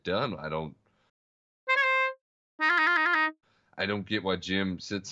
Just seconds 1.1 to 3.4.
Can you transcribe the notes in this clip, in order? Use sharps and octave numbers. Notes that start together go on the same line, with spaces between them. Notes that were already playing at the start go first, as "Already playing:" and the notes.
C5
C#5
C5
D#4
F4
D#4
F4
D#4
F4
D#4